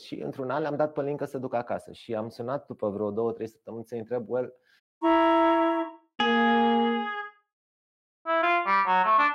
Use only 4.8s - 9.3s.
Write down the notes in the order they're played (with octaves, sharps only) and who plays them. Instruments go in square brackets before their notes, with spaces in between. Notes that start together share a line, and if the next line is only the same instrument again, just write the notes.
[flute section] E4 A#5 C#6
[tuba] A#3 [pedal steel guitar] G#4
[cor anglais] E4
F4
G3
F#3
A3
D4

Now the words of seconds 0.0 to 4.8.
Și într-un an le-am dat pălincă să duc acasă. Și am sunat după vreo două, trei săptămâni să-i întreb, well,